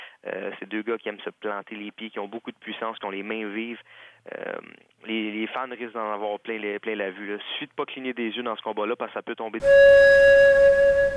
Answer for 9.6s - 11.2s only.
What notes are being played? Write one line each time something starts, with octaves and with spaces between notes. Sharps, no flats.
C#5